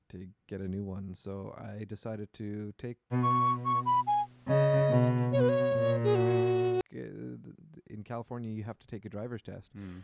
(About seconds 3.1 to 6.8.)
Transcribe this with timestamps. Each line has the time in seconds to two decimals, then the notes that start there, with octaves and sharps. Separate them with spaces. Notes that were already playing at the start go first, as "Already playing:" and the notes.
Already playing: B2
3.23 C#6
3.65 C#6
3.86 B5
4.07 G#5
4.48 C#3 D#5
4.90 B2
5.32 B2 C#5
5.40 B4
5.49 C#5
5.75 A#2
6.04 G#4
6.15 F#4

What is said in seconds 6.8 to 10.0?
Uh, in California, you have to take a driver's test,